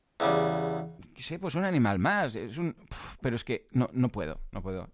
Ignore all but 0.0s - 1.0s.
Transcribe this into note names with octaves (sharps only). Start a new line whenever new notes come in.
E2 C#3 G3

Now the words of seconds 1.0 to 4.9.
qué sé, pues un animal más. Es un... pero es que no, no puedo, no puedo.